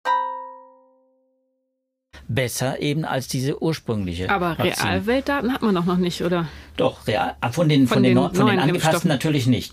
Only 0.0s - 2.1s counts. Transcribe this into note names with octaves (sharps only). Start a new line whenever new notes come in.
C4 A#5 B5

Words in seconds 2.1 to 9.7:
besser eben als diese ursprüngliche. Aber Realweltdaten hat man doch noch nicht, oder? Doch, real, ah, von den, von, von den, den, von den angepassten natürlich nicht.